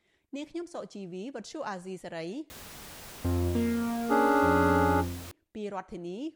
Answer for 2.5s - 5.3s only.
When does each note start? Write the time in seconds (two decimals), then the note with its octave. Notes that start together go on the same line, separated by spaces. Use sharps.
3.24 F2
3.55 A#3
4.10 C#4 D4 G#4
4.43 F2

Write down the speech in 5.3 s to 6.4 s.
ពីរដ្ឋធានី